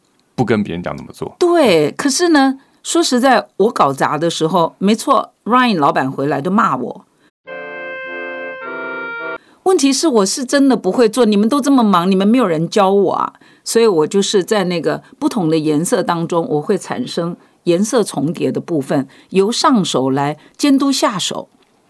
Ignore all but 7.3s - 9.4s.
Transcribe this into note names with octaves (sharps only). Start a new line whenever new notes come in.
F2 D3 F3 C5
F2 D3 F3
F2 C3 E3 A#4
C3 E3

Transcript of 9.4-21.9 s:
问题是，我是真的不会做，你们都这么忙，你们没有人教我啊，所以我就是在那个不同的颜色当中，我会产生颜色重叠的部分，由上手来监督下手。